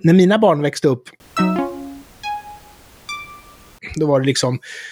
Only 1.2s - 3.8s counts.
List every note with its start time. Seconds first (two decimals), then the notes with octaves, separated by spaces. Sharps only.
1.37 F#3 D#4 E5 E6
1.56 C#4 F4
2.23 G#5
3.09 D6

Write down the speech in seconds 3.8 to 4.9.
då var det liksom